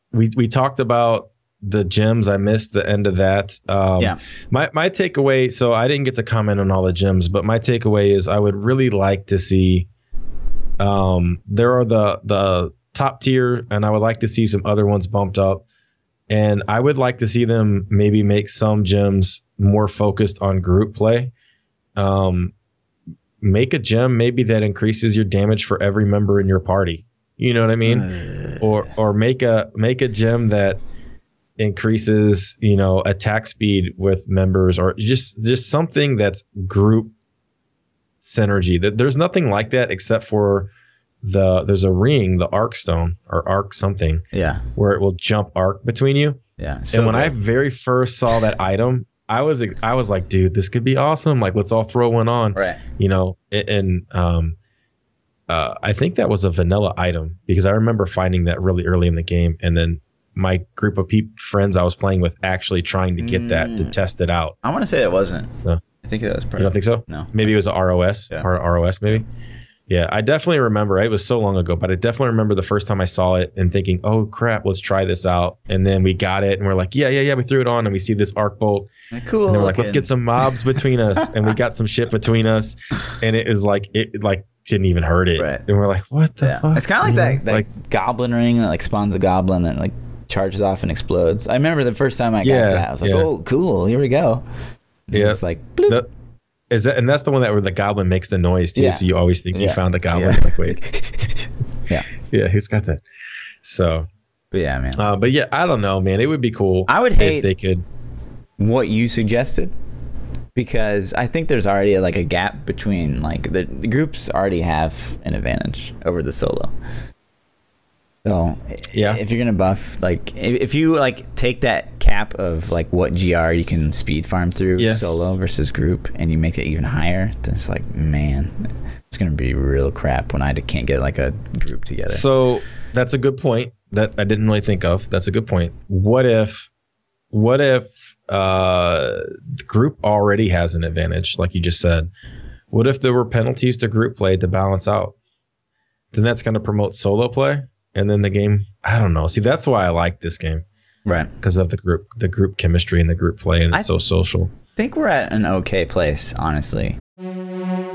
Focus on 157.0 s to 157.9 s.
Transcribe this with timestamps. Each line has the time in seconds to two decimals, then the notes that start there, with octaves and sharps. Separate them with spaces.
157.17 F#3
157.47 F#3